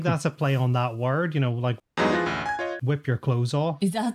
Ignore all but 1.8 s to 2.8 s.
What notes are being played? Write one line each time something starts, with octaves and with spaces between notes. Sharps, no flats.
E2 G2 F#3 G#3 B3 D#4
E3 F3 F4 G#4 F#6 A#6
A1 D2
G#5 G#6
F4 C#5 D#5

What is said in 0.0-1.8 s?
mm-hmm. that's a play on that word, you know, like